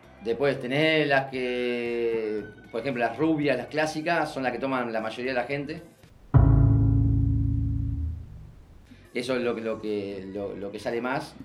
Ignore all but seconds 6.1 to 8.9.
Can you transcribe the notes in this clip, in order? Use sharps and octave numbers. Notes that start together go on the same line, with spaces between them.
A1 D#2 A2 C#3